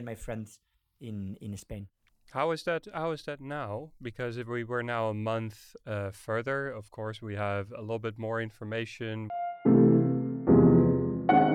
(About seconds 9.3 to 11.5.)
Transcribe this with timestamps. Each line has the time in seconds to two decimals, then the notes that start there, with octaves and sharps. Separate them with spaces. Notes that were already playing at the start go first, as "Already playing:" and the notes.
Already playing: F5
9.65 C3 E3 A3
10.47 E2 C3 F3 G#3
11.29 D#3 G#3 C4 D#4 F#5